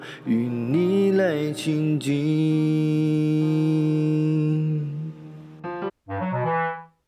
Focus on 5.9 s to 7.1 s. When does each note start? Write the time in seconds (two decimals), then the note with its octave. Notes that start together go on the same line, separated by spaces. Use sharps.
6.08 G2
6.20 F#3
6.32 B2
6.44 E3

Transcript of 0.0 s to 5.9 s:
与你来亲近。